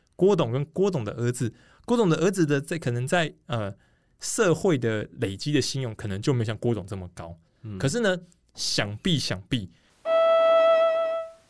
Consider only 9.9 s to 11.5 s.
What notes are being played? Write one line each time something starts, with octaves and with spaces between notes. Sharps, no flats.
E5